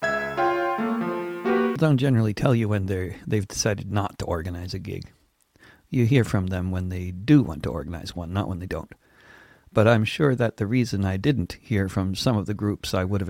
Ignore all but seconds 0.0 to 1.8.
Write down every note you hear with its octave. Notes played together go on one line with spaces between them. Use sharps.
C#2 E5 G#6
F4 C#5 F5 G5
A3 A#3
F3
A#3 F#4 G4 A#4 B4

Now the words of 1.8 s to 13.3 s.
don't generally tell you when they they've decided not to organize a gig. You hear from them when they do want to organize one, not when they don't. But I'm sure that the reason I didn't hear from some of the groups I would have